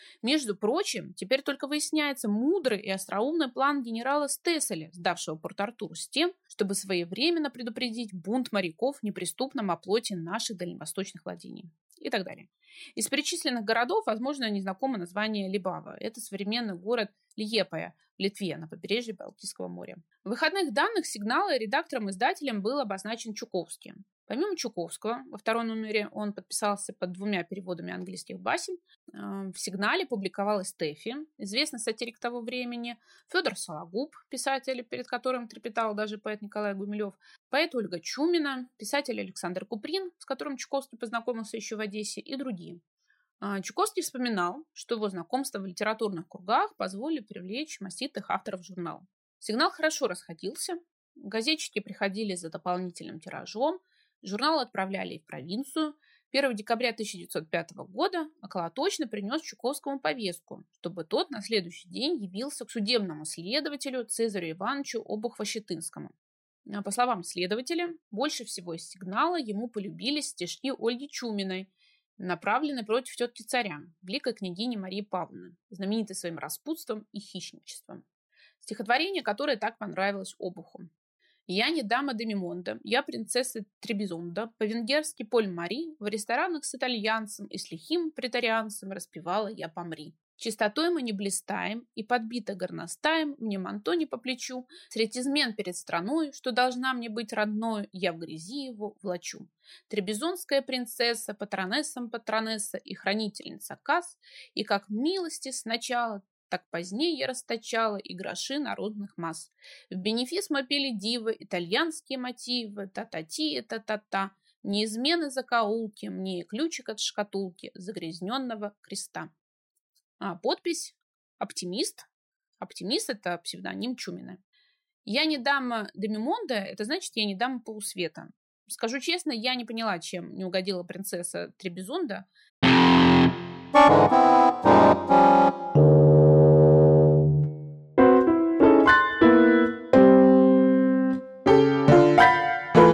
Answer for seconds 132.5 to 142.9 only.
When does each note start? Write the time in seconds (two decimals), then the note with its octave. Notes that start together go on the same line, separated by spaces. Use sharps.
132.63 F2 C3
133.75 C#4 D4 D5 C#6
133.88 G#2 D3 E3 G#3
134.11 B3 C4 E4
134.64 F#2 A#2 F3 G3 G#3 D#4
135.09 F3 G3 C#4
135.75 D#2 D3
137.98 C4 F#4 B4 C5
138.27 E4
138.60 C#4 D#4 E4 G#4 A4 D#5
138.86 C6 F#6 A6
139.21 A#3 B3 E4
139.93 G3 C4
141.46 C#3 G4 A4
141.88 D3 F4
142.18 F5 F#5 B5 G6 A6 B6
142.75 E3 A3 F4 B4